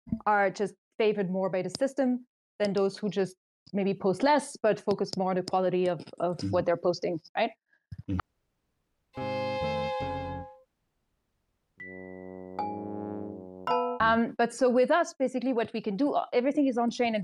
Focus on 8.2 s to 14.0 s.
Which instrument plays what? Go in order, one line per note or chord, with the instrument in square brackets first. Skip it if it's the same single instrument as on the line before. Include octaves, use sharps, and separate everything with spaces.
[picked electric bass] G#2 C3 [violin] C5 [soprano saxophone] G#5
[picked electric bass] F2 D#3 A3
F1 F2 C#3
[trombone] F#2 [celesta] B6
[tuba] G#2 [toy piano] G#5
[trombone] B3 [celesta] B4 F5 E6 [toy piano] A5 B5